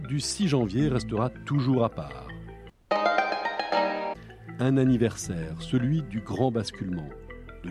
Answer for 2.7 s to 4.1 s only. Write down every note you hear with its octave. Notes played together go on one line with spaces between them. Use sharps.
G#3 D#4 D#5
F5
G5
G#5
A#5
G#5
G3 A#3 D#4 G#5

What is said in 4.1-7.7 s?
Un anniversaire, celui du grand basculement, de